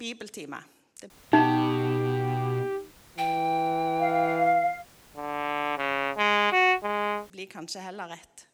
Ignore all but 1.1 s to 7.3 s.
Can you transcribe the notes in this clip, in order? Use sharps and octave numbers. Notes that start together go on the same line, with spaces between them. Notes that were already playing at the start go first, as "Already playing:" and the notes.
B2 D#4 G4
E3 G5
F5
D3
C#3
G#3
F#4
G#3